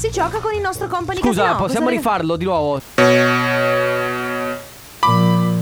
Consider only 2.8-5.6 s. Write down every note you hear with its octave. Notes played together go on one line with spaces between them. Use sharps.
B2 C#5
A#2 F3 B5 D6